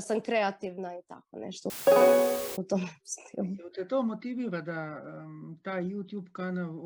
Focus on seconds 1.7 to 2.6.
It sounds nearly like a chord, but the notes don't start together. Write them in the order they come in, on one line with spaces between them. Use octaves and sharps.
C#5 G#4 B3 F#4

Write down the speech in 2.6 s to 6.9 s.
u tom stilu. Te to motivira da um, taj YouTube kanal